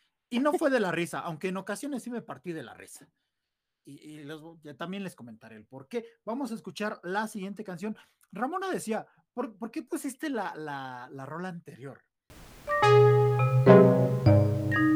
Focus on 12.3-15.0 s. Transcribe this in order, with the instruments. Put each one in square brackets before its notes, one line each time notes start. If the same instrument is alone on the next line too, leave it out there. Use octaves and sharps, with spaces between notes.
[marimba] D5 D6 A#6
[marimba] B2 [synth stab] G#4
[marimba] C3
[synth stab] C3 F#3 G#3 [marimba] B4
[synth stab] G#2 [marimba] D5
[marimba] D#4 G#6 A#6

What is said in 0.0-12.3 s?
Y no fue de la risa, aunque en ocasiones sí me partí de la risa. Y, también les comentaré el por qué. Vamos a escuchar la siguiente canción. Ramona decía, ¿por, qué pusiste la, la, rola anterior?